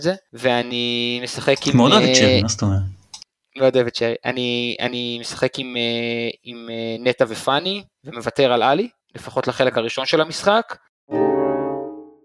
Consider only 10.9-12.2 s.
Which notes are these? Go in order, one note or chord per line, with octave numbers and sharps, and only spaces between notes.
D2 C#3 D#4 G4 A4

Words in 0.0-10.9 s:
זה, ואני משחק עם... מאוד אוהב את שרי, מה זאת אומרת? לא אוהב את שרי. אני, אני משחק עם, אה, עם אה, נטע ופאני, ומוותר על עלי, לפחות לחלק הראשון של המשחק.